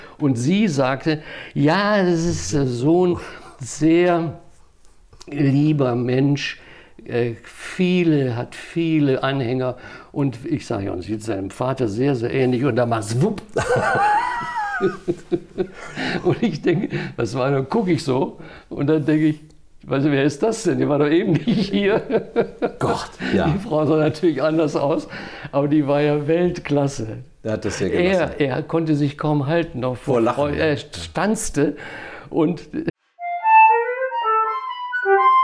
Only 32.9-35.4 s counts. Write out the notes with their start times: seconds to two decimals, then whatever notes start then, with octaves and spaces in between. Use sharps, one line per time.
33.20 F5
33.41 A5
33.68 A#4
33.83 B4
33.96 C5
34.10 A#5
34.22 A4
34.45 C6
34.67 B5
34.91 F#6
35.04 G4
35.16 C6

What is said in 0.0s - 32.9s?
Und sie sagte, ja, das ist der Sohn, sehr lieber Mensch, viele, hat viele Anhänger. Und ich sage ja, und sieht seinem Vater sehr, sehr ähnlich. Und da macht's wupp. und ich denke, was war, dann gucke ich so und dann denke ich, weißt du, wer ist das denn? Die war doch eben nicht hier. Gott, ja. Die Frau sah natürlich anders aus, aber die war ja Weltklasse. Er hat das gelassen. Er, er konnte sich kaum halten noch Vor Lachen. Freude. Er stanzte und